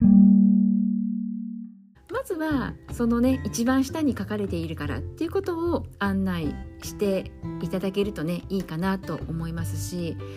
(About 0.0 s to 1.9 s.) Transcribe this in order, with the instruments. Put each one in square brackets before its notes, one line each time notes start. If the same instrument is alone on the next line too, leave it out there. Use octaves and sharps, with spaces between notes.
[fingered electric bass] G3 A#3